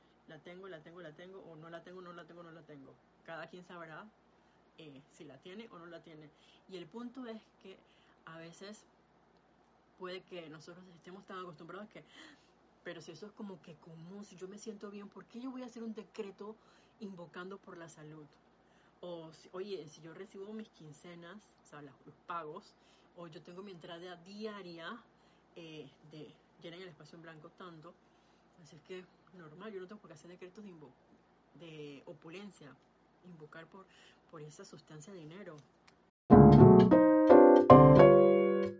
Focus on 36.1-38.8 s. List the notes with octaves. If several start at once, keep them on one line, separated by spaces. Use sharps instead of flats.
C#2 A2 D3 G#3 A#3
B2 F#3 G#3 A3
D#4 C5
C4 D4 F4 G4 B4 C#5
C2 D3 G3 C4 D5 C6
G3 F4 B4 C#5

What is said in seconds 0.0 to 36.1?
la tengo, la tengo, la tengo, o no la tengo, no la tengo, no la tengo. Cada quien sabrá eh, si la tiene o no la tiene. Y el punto es que a veces puede que nosotros estemos tan acostumbrados que, pero si eso es como que común, si yo me siento bien, ¿por qué yo voy a hacer un decreto invocando por la salud? O, oye, si yo recibo mis quincenas, o sea, los, pagos, o yo tengo mi entrada diaria eh, de llenar el espacio en blanco tanto, así es que normal, yo no tengo por qué hacer decretos de, de opulencia, invocar por, por esa sustancia de dinero.